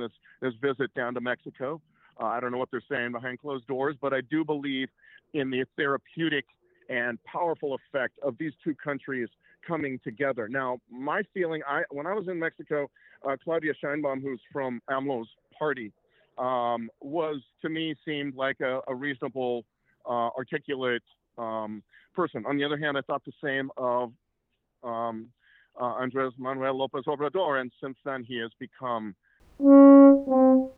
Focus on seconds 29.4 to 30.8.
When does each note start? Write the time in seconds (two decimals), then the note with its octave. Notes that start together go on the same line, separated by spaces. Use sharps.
29.63 C#4
30.29 C4